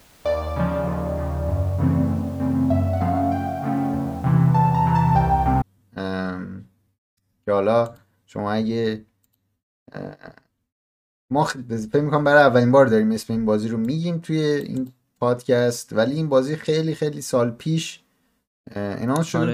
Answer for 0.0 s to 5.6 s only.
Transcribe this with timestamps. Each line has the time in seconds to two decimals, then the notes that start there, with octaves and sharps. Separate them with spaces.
0.25 D#2 D5
0.56 C#3 F3
0.87 D#2
1.17 C#3 F3
1.48 F#2
1.79 C#3 E3 A3 C4
2.09 F#2
2.40 C#3 E3 A3 C4
2.70 F#2 E5
2.93 F#5
3.01 C#3 F3 A3 C#4 F5
3.32 F#2 G5
3.62 C#3 F3 A3 C#4
3.93 E2
4.24 C3 E3
4.54 E2 A5
4.75 A#5
4.85 C3 E3
4.95 A5
5.15 C2 G5
5.45 C3 G3 C4